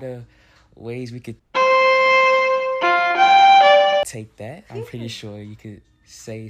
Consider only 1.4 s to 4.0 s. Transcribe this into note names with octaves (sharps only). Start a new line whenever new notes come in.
C5
F4
G5
D5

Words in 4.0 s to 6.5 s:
take that. I'm pretty sure you could say